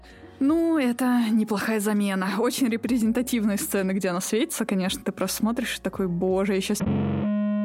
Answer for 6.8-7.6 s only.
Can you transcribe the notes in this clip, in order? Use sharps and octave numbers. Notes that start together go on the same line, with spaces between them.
F#3
F#2 C#3 G#3